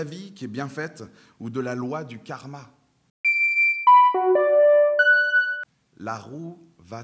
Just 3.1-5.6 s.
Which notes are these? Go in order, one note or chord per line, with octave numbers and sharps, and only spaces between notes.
D7
B5
F#4
D5
F#6